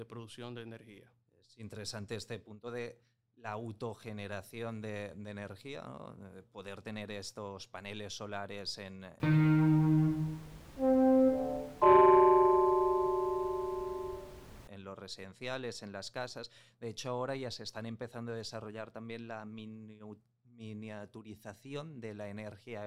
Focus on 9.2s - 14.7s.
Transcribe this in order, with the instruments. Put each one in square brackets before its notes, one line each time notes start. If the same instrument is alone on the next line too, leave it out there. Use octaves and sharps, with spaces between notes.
[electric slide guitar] D#3
[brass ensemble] C4
D3
[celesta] F#4 G4 D5 D#5 A5 C6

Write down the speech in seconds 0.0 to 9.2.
producción de energía. Es interesante este punto de la autogeneración de, energía, poder tener estos paneles solares en,